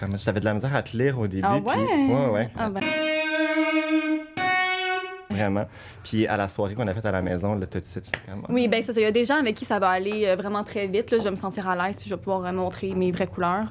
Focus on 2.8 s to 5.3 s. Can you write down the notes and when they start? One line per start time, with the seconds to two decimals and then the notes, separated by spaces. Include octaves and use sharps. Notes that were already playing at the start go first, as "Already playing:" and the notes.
2.82 D#4
4.38 F#4